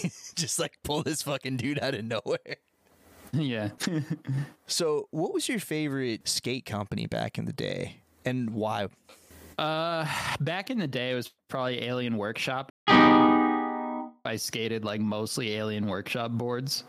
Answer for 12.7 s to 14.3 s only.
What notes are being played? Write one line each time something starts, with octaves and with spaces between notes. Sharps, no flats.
B3 D#4 G4 G#4